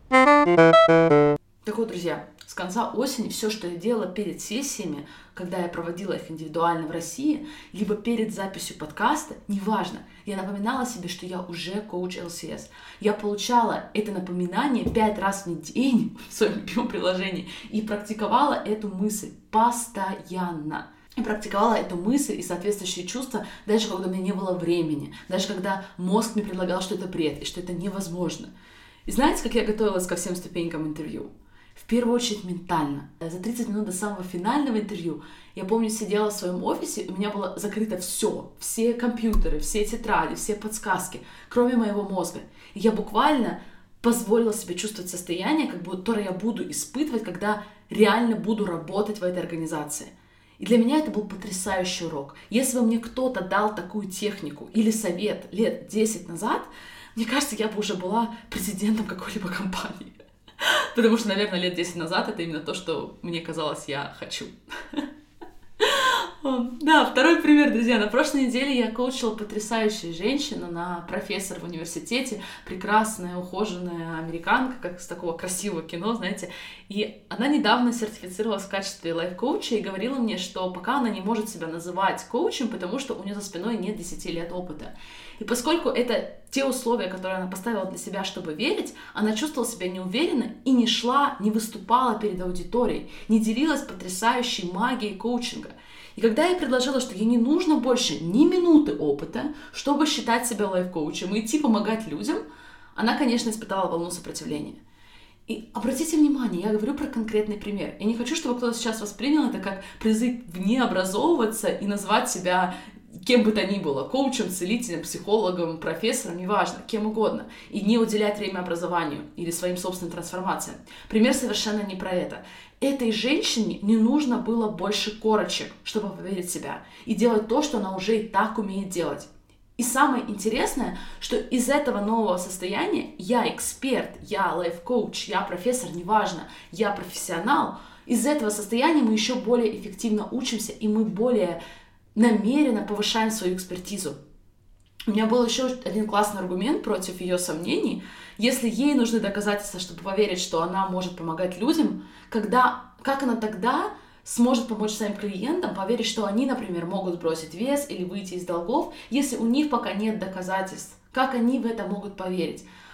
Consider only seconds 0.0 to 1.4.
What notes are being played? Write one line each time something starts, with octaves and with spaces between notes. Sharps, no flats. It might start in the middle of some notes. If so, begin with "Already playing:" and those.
C4
D4
F3
E3
E5
E3
D3